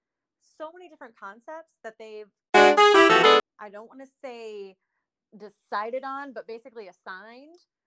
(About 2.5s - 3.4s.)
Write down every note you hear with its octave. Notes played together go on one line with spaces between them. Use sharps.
G#3 D4 F#4
G#4
E4 G4
E3 F3 B3 F#4 G4 A4
G#3 B3 D4 G#4 A4